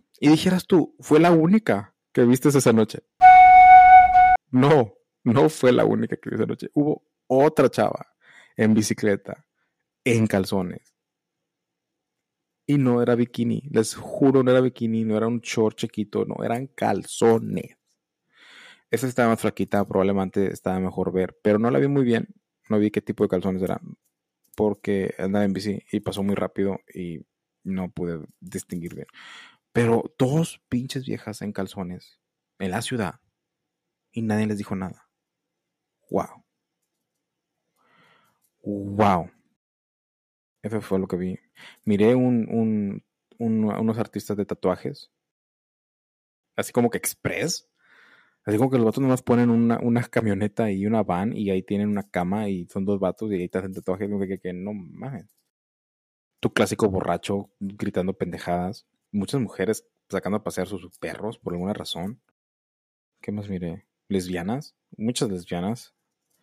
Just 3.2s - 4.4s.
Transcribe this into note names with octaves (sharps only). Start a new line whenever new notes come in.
F#5
F#5